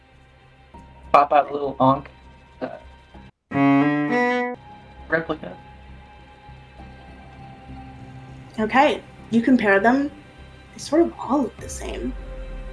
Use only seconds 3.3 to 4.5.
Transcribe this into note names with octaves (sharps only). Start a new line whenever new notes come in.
C#3
D3
B3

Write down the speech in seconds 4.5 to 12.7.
replica. Okay, you compare them. They sort of all look the same.